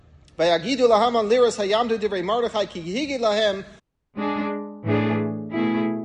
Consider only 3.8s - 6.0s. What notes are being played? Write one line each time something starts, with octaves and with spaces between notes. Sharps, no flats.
G#3 D4 G#4
A2 E3 A3 D4 G#4
B2 A3 E4 G#4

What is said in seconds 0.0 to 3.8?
Vayagidu lahaman liras hayamdu divrei Mordechai ki yihigid lahem